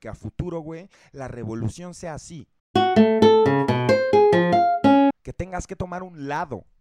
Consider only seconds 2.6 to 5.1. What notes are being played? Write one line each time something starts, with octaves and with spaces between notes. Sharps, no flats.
F#4
A3
A4
C#3
B2
C5
G#4
F3
F5
C#4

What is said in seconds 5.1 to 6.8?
Que tengas que tomar un lado.